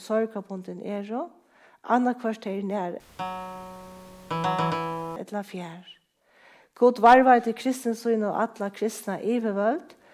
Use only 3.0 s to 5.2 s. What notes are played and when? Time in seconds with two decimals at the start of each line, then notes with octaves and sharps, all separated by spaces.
3.19 F#3
4.31 E3
4.44 F#3
4.58 E3
4.72 E3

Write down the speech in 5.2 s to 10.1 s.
etla fjær. God varvar til kristens søgn og alla kristna ivervöld.